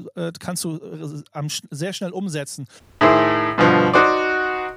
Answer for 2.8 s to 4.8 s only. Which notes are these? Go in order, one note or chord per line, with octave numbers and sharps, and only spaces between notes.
A2 D#3 E4 G#4 C5 E6
G2 B2 D3 F3
D#4 F#4 C5 D5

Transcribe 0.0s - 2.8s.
äh, kannst du äh, am, sehr schnell umsetzen.